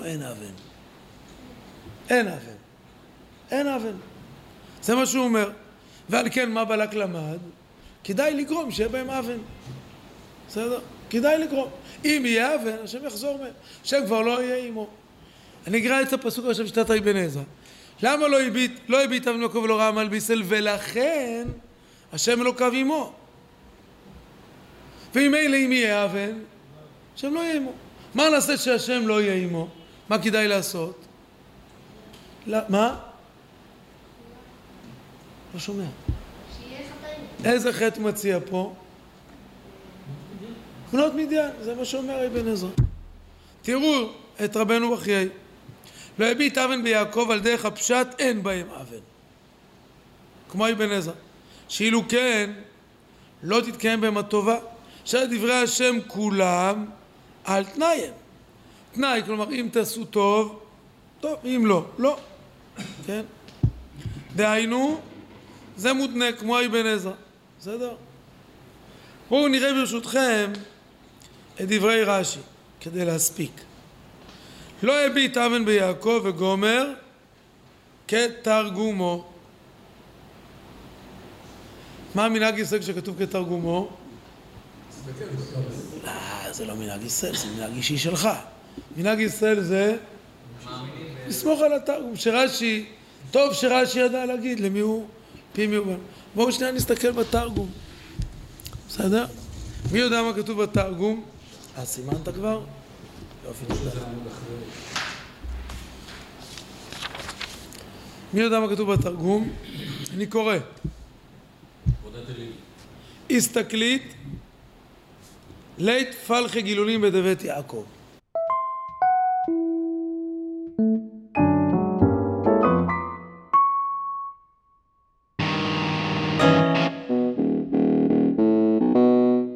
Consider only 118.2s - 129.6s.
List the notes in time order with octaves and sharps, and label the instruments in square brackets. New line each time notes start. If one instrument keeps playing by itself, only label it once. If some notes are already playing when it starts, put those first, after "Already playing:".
[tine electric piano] E5
C6
F#5
E4
A3
[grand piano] F#2 D3 D4 G#5 D#7
F#3 G#3
G2 G3 A#3 C#4
G#3 A#3 E4 G4 A4 C#5
F2 B3 B4 C6 C#6 D#6
A#5 C6 D6 B6
[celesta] C#6
[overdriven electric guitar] G2 D#3
[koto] E3 C#4 D#5
[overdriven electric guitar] C3 F3
[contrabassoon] B2
D#1
D#1
D#1
A2
B1
B2